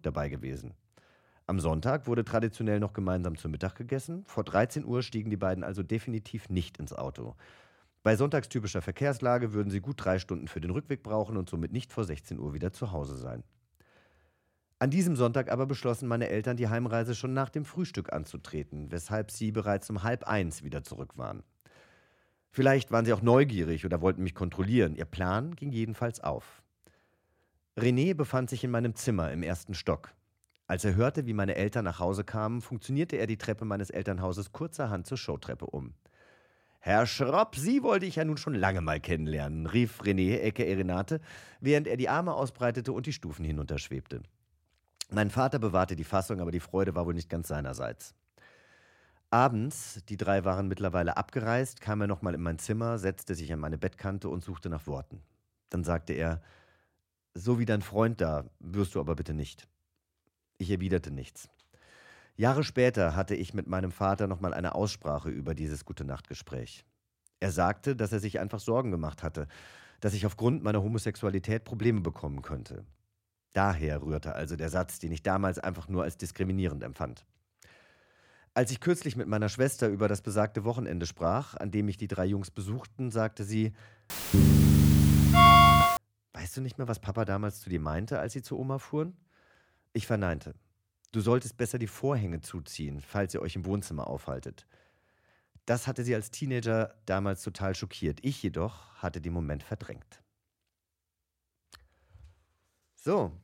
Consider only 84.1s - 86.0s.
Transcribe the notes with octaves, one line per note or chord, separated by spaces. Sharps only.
D2 G2
F5 C#6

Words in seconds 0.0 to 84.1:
dabei gewesen. Am Sonntag wurde traditionell noch gemeinsam zu Mittag gegessen. Vor 13 Uhr stiegen die beiden also definitiv nicht ins Auto. Bei sonntagstypischer Verkehrslage würden sie gut drei Stunden für den Rückweg brauchen und somit nicht vor 16 Uhr wieder zu Hause sein. An diesem Sonntag aber beschlossen meine Eltern, die Heimreise schon nach dem Frühstück anzutreten, weshalb sie bereits um halb eins wieder zurück waren. Vielleicht waren sie auch neugierig oder wollten mich kontrollieren. Ihr Plan ging jedenfalls auf. René befand sich in meinem Zimmer im ersten Stock. Als er hörte, wie meine Eltern nach Hause kamen, funktionierte er die Treppe meines Elternhauses kurzerhand zur Showtreppe um. Herr Schropp, Sie wollte ich ja nun schon lange mal kennenlernen, rief René Ecke Renate, während er die Arme ausbreitete und die Stufen hinunterschwebte. Mein Vater bewahrte die Fassung, aber die Freude war wohl nicht ganz seinerseits. Abends, die drei waren mittlerweile abgereist, kam er nochmal in mein Zimmer, setzte sich an meine Bettkante und suchte nach Worten. Dann sagte er, so wie dein Freund da, wirst du aber bitte nicht. Ich erwiderte nichts. Jahre später hatte ich mit meinem Vater nochmal eine Aussprache über dieses Gute-Nacht-Gespräch. Er sagte, dass er sich einfach Sorgen gemacht hatte, dass ich aufgrund meiner Homosexualität Probleme bekommen könnte. Daher rührte also der Satz, den ich damals einfach nur als diskriminierend empfand. Als ich kürzlich mit meiner Schwester über das besagte Wochenende sprach, an dem mich die drei Jungs besuchten, sagte sie,